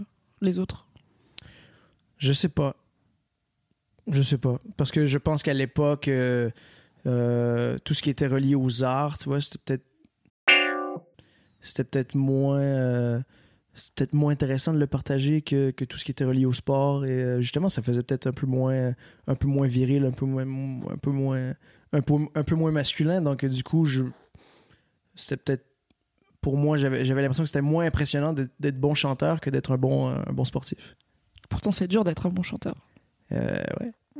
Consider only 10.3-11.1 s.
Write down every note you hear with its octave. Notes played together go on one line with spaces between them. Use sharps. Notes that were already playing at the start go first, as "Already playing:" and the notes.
D4 F#4 C5 C#5 F5 G5